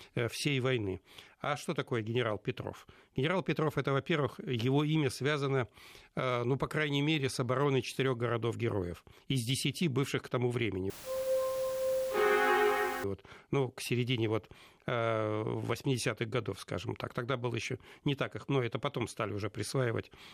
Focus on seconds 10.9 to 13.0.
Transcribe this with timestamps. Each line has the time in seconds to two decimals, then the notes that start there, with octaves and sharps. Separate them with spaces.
11.07 C5
12.13 C4 F#4 G#4